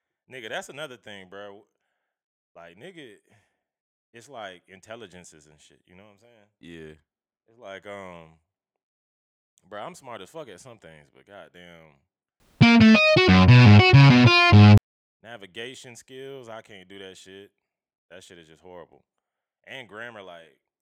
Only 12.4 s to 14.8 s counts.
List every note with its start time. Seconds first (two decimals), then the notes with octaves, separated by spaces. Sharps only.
12.62 A#3
12.81 A3
12.96 D#5
13.17 F#4
13.29 F#2
13.48 B2
13.65 G#2
13.79 F#4
13.94 C#3
14.10 B2
14.27 F4
14.53 G#2